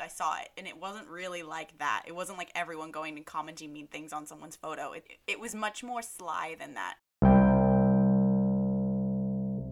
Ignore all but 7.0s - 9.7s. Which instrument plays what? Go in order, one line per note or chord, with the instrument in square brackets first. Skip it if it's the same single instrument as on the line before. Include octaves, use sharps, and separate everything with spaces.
[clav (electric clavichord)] C2 G5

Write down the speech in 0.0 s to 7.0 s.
I saw it, and it wasn't really like that. It wasn't like everyone going and commenting mean things on someone's photo. It, it was much more sly than that.